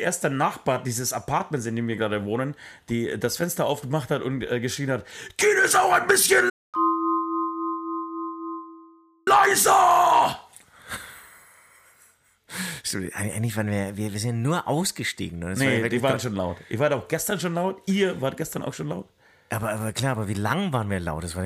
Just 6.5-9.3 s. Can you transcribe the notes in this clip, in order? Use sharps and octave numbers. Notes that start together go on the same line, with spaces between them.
E4 C6 D#6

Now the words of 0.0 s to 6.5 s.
erste Nachbar dieses Apartments, in dem wir gerade wohnen, die das Fenster aufgemacht hat und äh, geschrien hat: Geht es auch ein bisschen